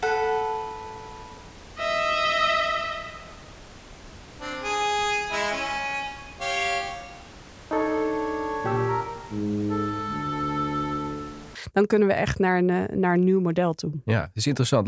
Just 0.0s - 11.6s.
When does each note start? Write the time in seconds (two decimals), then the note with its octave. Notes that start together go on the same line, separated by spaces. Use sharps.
0.02 A4 B4 F#5
1.79 D#5 E5
4.39 C4 D4
4.62 G#4
5.32 G#3 E4
5.51 C#4
6.40 G4 C#5 F5
7.71 D4 D#4 A4 C#5
8.64 A#2 G4 E6
8.88 A#4
9.31 G#2
9.71 A4
10.09 D2